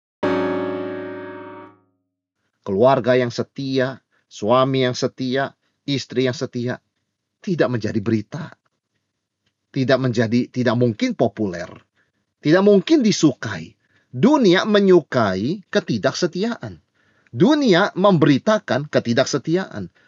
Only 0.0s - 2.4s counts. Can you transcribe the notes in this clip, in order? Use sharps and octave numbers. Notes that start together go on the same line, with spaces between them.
G#2 F#3 C#4 D4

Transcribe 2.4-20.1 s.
keluarga yang setia, suami yang setia, istri yang setia tidak menjadi berita tidak menjadi tidak mungkin populer, tidak mungkin disukai. Dunia menyukai ketidaksetiaan. Dunia memberitakan ketidaksetiaan.